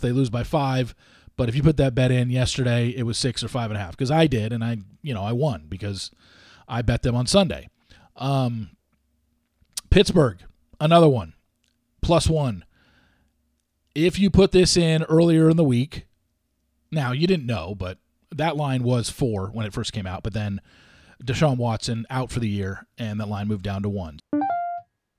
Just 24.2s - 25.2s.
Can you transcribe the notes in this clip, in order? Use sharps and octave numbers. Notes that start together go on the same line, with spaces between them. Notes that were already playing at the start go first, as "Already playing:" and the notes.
D4
G5
F5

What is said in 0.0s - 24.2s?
They lose by five but if you put that bet in yesterday, it was six or five and a half because I did, and I, you know, I won because I bet them on Sunday. Um, Pittsburgh, another one, plus one. If you put this in earlier in the week, now you didn't know, but that line was four when it first came out, but then Deshaun Watson out for the year, and that line moved down to one.